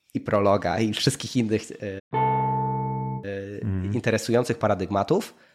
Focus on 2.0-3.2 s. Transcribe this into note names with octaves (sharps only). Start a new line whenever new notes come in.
C2 A4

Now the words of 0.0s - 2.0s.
i Prologa i wszystkich innych